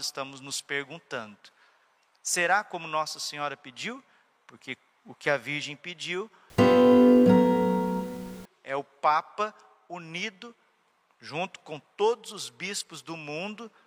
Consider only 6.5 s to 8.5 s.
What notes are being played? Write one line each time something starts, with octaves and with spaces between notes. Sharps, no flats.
B3 D4 F4 G4 A4
F#3 A3 A#4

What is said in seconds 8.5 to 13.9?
é o Papa unido junto com todos os bispos do mundo